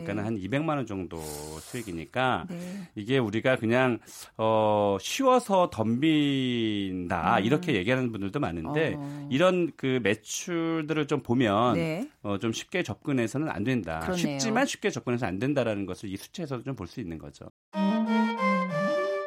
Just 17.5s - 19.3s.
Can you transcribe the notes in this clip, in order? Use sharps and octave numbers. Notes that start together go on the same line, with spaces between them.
G3 D#4
A3
A3 A#4
G3 C5
F#3
D#3 D5
G3
D#4
F#4
G4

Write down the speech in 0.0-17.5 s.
그러니까 한 200만 원 정도 수익이니까 네. 이게 우리가 그냥 어 쉬워서 덤빈다 음. 이렇게 얘기하는 분들도 많은데 어. 이런 그 매출들을 좀 보면 네. 어, 좀 쉽게 접근해서는 안 된다. 그러네요. 쉽지 만 쉽게 접근해서 안 된다라는 것을 이 수치에서도 좀 볼 수 있는 거죠.